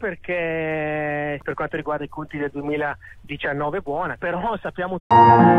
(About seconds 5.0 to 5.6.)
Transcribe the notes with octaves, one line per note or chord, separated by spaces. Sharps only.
A#2 A#5
A#2
G#5
F3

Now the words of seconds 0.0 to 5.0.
perché per quanto riguarda i conti del 2019 è buona, però sappiamo